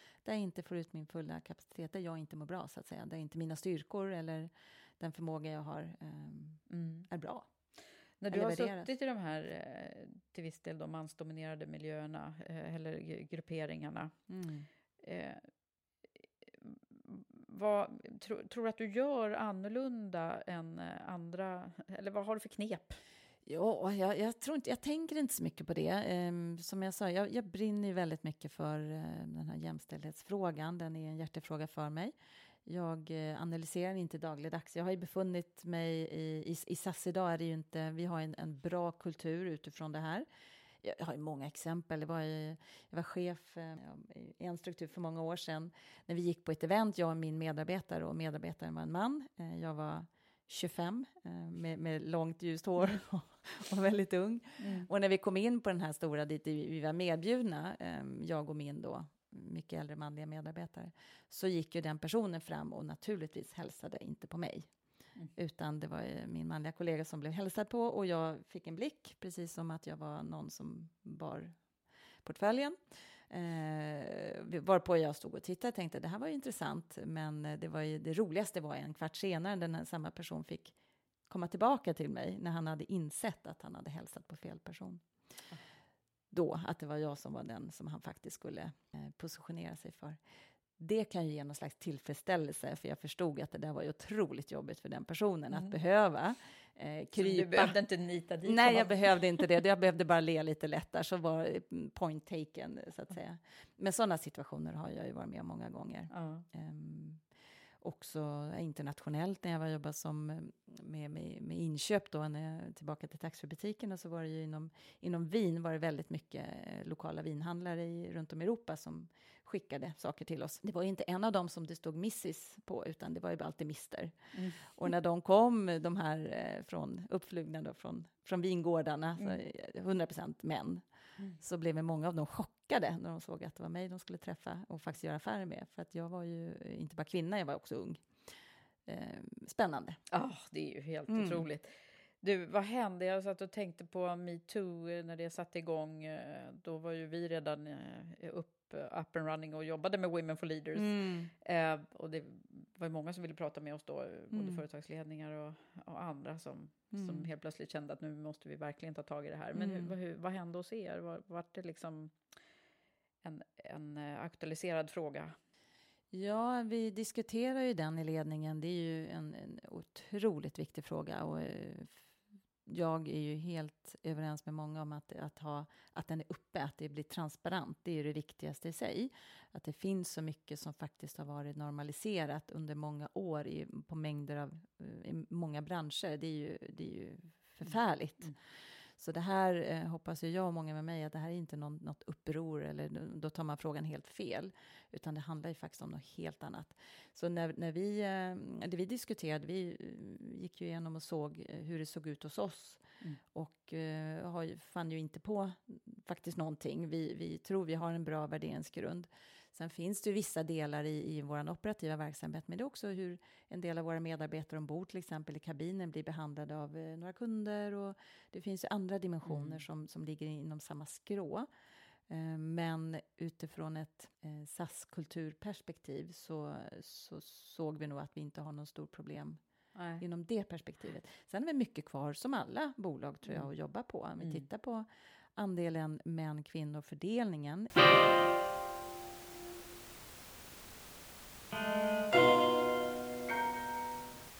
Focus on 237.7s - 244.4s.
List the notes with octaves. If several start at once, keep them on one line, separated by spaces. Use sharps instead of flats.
F4 G4 C5 D5 D#5
G#3 A3
B2 D#4 F4 F5 C6
A#5 G6 C#7